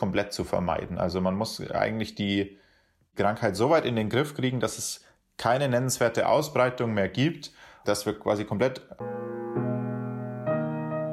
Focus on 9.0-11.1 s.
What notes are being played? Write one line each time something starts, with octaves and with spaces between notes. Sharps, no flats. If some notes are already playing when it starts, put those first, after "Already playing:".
Already playing: A#2 G#3 B4
B2 G#3
D#3 A#3 D#5
D#5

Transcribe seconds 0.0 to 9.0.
komplett zu vermeiden. Also man muss eigentlich die Krankheit so weit in den Griff kriegen, dass es keine nennenswerte Ausbreitung mehr gibt dass wir quasi komplett